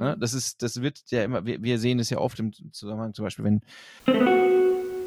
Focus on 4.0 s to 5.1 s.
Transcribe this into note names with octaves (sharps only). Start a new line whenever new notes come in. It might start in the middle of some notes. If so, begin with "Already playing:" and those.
C4
A3
B3
F#4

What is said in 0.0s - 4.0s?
Ne? Das ist, das wird ja immer, wir, wir sehen es ja oft im Zusammenhang, zum Beispiel, wenn